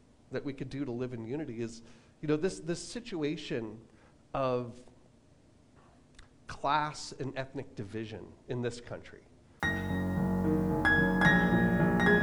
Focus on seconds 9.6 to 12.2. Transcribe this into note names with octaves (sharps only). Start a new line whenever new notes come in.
F#1 A#6
F#2
F#1
D#3
F#1
G#6
F#2
G#6
A#1 A#6
A#2
A#1
A#6
G#3 G#6